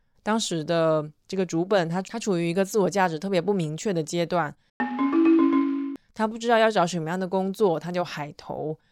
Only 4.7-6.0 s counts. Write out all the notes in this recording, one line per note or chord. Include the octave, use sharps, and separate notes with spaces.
B3
C#4
E4
E4
C#4
C#4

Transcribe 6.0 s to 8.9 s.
他不知道要找什么样的工作，他就海投，